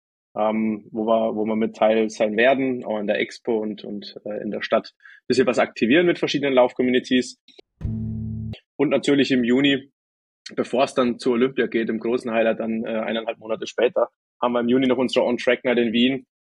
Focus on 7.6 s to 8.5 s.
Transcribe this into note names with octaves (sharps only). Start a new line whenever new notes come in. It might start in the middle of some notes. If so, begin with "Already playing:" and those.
D#2 A2